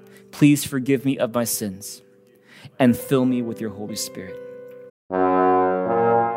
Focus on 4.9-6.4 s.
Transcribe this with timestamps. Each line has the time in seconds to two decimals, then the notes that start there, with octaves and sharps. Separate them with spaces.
5.11 F#2
5.86 A#2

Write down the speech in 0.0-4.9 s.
please forgive me of my sins and fill me with your Holy Spirit.